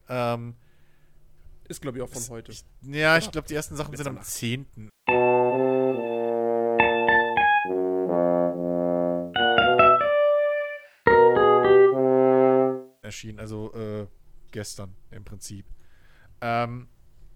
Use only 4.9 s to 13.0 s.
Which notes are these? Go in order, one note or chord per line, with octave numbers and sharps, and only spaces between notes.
B2 A5
C3
A#2
A5
A5
G#5
F#2
F2
F2
A#2 F#5
F5
B2
E5
D5
B2 A#4
G#4
G4
C3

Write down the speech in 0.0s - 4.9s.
Ähm, Ist, glaube ich, auch von heute. Ich, ja, ich glaube, die ersten Sachen sind am 10.